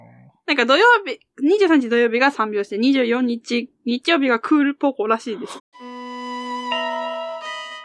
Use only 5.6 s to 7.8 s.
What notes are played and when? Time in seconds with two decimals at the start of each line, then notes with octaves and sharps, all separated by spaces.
5.79 B3 B5
6.72 E5 A#5
7.41 D#5 B5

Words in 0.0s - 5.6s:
なんか土曜日、23日土曜日が3拍子で、24日、日曜日がクールポコらしいです。